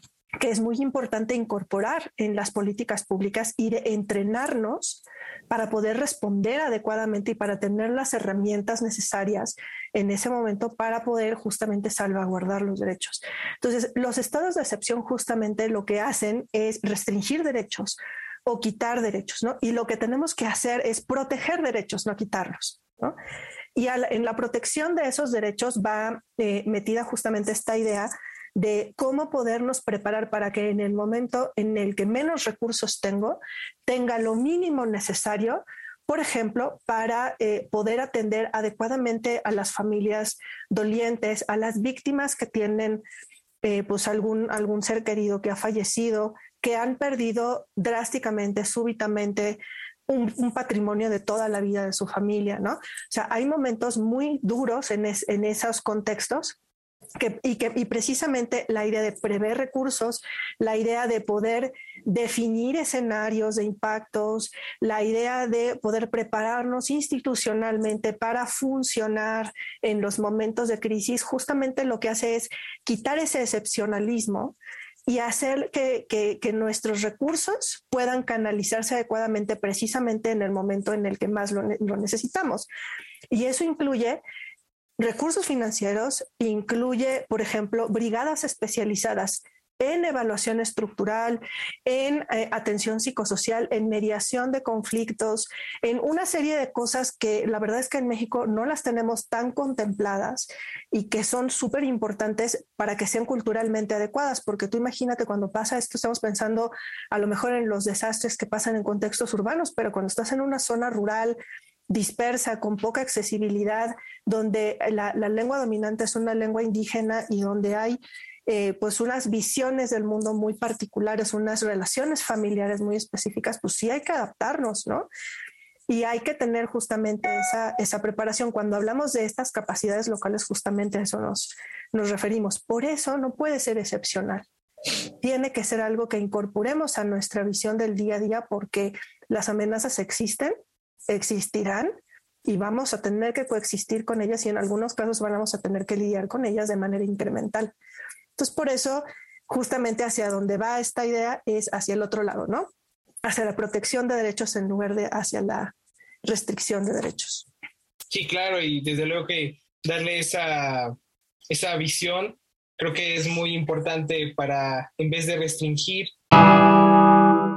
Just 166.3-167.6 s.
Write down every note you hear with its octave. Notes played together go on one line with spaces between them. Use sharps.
E3 G3 G#4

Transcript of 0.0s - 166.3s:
que es muy importante incorporar en las políticas públicas y de entrenarnos para poder responder adecuadamente y para tener las herramientas necesarias en ese momento para poder justamente salvaguardar los derechos. Entonces, los estados de excepción justamente lo que hacen es restringir derechos o quitar derechos, ¿no? Y lo que tenemos que hacer es proteger derechos, no quitarlos. Y en la protección de esos derechos va eh, metida justamente esta idea de cómo podernos preparar para que en el momento en el que menos recursos tengo, tenga lo mínimo necesario, por ejemplo, para eh, poder atender adecuadamente a las familias dolientes, a las víctimas que tienen eh, pues algún, algún ser querido que ha fallecido, que han perdido drásticamente, súbitamente un, patrimonio de toda la vida de su familia, ¿no? O sea, hay momentos muy duros en, esos contextos y, que, y precisamente la idea de prever recursos, la idea de poder definir escenarios de impactos, la idea de poder prepararnos institucionalmente para funcionar en los momentos de crisis, justamente lo que hace es quitar ese excepcionalismo y hacer que, que, nuestros recursos puedan canalizarse adecuadamente precisamente en el momento en el que más lo, lo necesitamos. Y eso incluye recursos financieros, incluye, por ejemplo, brigadas especializadas en evaluación estructural, en eh, atención psicosocial, en mediación de conflictos, en una serie de cosas que la verdad es que en México no las tenemos tan contempladas y que son súper importantes para que sean culturalmente adecuadas, porque tú imagínate cuando pasa esto, estamos pensando a lo mejor en los desastres que pasan en contextos urbanos, pero cuando estás en una zona rural, dispersa, con poca accesibilidad, donde la, lengua dominante es una lengua indígena y donde hay eh, pues unas visiones del mundo muy particulares, unas relaciones familiares muy específicas, pues sí hay que adaptarnos, ¿no? Y hay que tener justamente esa, esa preparación. Cuando hablamos de estas capacidades locales, justamente a eso nos, nos referimos. Por eso no puede ser excepcional. Tiene que ser algo que incorporemos a nuestra visión del día a día porque las amenazas existen, existirán y vamos a tener que coexistir con ellas y en algunos casos vamos a tener que lidiar con ellas de manera incremental. Entonces, por eso, justamente hacia donde va esta idea es hacia el otro lado, ¿no? Hacia la protección de derechos en lugar de hacia la restricción de derechos. Sí, claro, y desde luego que darle esa, esa visión creo que es muy importante para, en vez de restringir,